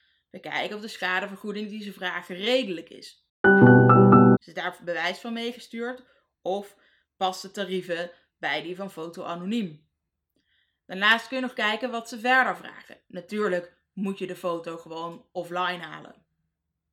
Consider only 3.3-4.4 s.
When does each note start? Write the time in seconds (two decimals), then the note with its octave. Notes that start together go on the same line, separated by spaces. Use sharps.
3.44 G3 F#6
3.61 B2
3.66 F#6
3.78 B2
3.89 E6
3.95 G3
4.12 B2 E6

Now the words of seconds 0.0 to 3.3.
Bekijken of de schadevergoeding die ze vragen redelijk is.